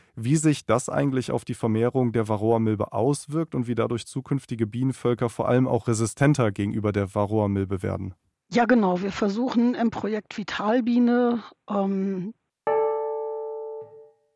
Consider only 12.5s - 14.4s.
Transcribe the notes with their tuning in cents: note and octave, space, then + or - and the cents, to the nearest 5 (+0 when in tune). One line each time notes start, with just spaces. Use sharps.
A4 +5 D5 +0 G#5 -25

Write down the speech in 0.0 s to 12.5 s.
wie sich das eigentlich auf die Vermehrung der Varroa-Milbe auswirkt und wie dadurch zukünftige Bienenvölker vor allem auch resistenter gegenüber der Varroa-Milbe werden? Ja, genau. Wir versuchen im Projekt Vitalbiene ähm,